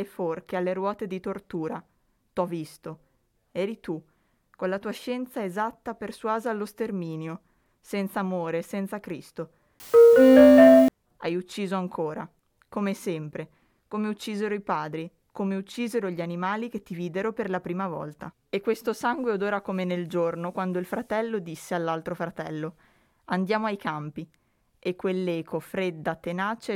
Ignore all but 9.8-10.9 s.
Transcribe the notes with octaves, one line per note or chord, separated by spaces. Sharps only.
A#4
C4 C5
D5
E5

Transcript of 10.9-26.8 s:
Hai ucciso ancora, come sempre, come uccisero i padri, come uccisero gli animali che ti videro per la prima volta. E questo sangue odora come nel giorno, quando il fratello disse all'altro fratello Andiamo ai campi. E quell'eco fredda, tenace